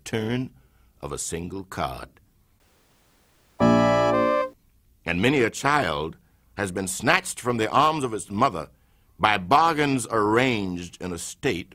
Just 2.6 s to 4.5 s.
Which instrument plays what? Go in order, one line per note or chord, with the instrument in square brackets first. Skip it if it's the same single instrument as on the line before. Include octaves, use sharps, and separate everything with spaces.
[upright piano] A#1 [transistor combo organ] D5 [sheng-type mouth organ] E5 G#5 B5
[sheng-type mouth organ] C5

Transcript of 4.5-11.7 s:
and many a child has been snatched from the arms of its mother by bargains arranged in a state